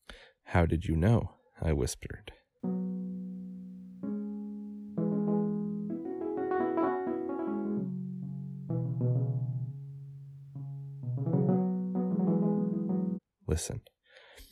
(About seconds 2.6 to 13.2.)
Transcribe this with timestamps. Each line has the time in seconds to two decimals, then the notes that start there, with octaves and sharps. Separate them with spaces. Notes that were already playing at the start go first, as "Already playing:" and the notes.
2.63 F#3 B3
4.03 G#3 C#4
4.98 E3 G#3
5.12 G#3 C#4
5.27 E3 G#3
5.90 B3 E4
6.05 C#4 F#4
6.21 E4 G#4
6.37 C#4 F#4
6.51 F#4
6.60 B3 E4
6.77 E4
6.83 C#4 F#4
7.06 B3 E4
7.29 C#4
7.39 E4
7.47 G#3 C#4
7.65 G#3
7.77 C#3 F#3
8.22 C#3
8.69 B2 E3
8.85 C#3
9.01 B2
9.16 C#3
10.55 C#3
11.03 B2
11.18 C#3
11.26 E3
11.33 C#3 F#3
11.49 F#3 B3
11.95 F#3 B3
12.11 E3 G#3
12.19 F#3
12.26 E3 G#3
12.42 E3 G#3
12.57 F#3 B3
12.73 B3 E4
12.89 F#3 B3